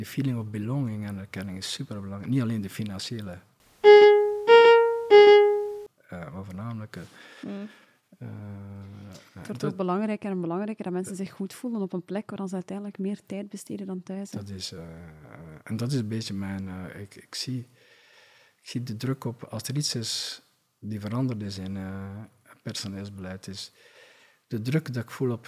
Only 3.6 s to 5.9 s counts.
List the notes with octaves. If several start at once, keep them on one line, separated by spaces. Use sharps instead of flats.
G#4
A#4
G#4